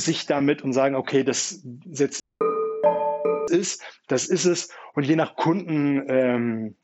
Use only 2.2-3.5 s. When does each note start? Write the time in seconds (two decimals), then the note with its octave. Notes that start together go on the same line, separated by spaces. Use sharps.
2.41 A4
2.84 D5 A5
3.25 A4